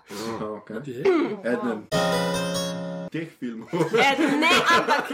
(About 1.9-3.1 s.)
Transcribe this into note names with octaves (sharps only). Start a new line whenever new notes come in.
C#3 F3 G#3 C4 D#5
B4
C5
C#5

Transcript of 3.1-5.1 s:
teh filmov. Ed, ne, ampak